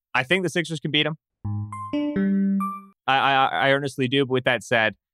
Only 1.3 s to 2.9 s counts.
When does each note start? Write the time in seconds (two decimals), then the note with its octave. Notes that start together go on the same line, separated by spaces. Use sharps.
1.45 G#2
1.72 C6
1.93 D4
2.16 G3
2.60 D6